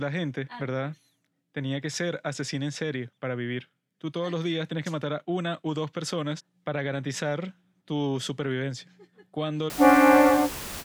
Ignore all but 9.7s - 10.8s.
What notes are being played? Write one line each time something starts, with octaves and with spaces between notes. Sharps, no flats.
C#4 D4 C5 F#5